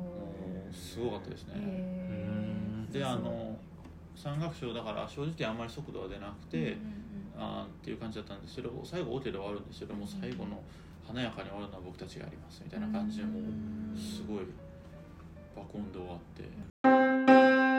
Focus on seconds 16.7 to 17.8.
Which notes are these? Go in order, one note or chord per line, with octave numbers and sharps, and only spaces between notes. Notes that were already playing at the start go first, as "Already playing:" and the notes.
C4
C4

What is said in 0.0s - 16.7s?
すごかったですね、であの三楽章だから正直あんまり速度は出なくて、うんうんあーっていう感じだったんですけど最後オケで終わるんですけどもう最後の華やかに終わるのは僕たちがやりますみたいな感じでもうすごい爆音で終わってっ